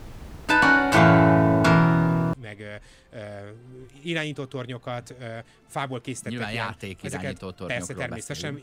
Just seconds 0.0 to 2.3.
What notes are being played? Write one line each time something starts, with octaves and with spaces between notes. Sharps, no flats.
D#4 B4 A5
C#4 F#4 A#4 D5
F#2 A2 E3 A3 G4 F5
B2 E3 A#4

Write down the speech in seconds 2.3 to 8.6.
meg irányító tornyokat, fából készítettek. Nyilván játék irányító Persze, természetesen,